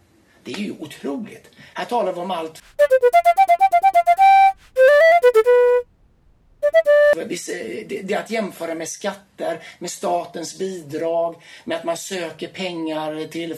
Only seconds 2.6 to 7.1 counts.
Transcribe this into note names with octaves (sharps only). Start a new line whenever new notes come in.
D5
C5
B4
F5
F5
G5
F5
G5
F5
G5
F5
F5
G5
C5
D5
E5
F5
B4
A4
B4
D5
E5
D5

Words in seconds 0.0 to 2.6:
Det är ju otroligt. Här talar vi om allt.